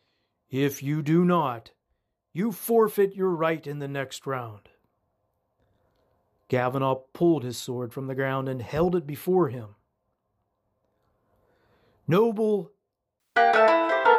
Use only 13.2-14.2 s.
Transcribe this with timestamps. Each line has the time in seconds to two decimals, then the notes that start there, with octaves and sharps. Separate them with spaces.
13.36 A#3 G4 G5 F#6
13.53 A3 E5 F#5 A5
13.68 E4
13.89 G4 C5
14.05 A3 B3 A4 A#4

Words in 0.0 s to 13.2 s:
If you do not, you forfeit your right in the next round. Gavinaw pulled his sword from the ground and held it before him. Noble,